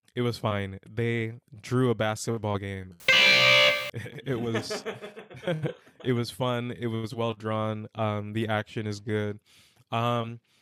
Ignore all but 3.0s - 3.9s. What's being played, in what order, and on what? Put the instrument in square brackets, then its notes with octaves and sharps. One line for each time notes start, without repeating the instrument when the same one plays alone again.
[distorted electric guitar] C5 D5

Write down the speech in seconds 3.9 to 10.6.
it was it was fun. It was well drawn. Um, the action is good. Um,